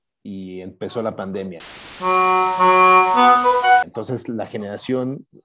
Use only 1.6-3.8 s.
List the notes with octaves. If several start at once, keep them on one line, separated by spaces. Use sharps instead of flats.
F#3
F#3
B3
B4
F#5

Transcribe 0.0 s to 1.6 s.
y empezó la pandemia.